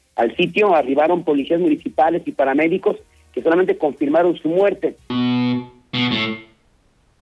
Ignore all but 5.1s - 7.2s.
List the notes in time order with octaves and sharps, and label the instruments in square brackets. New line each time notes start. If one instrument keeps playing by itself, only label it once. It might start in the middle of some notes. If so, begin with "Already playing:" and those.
Already playing: [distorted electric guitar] B2
B2
A2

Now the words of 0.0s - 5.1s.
Al sitio arribaron policías municipales y paramédicos que solamente confirmaron su muerte.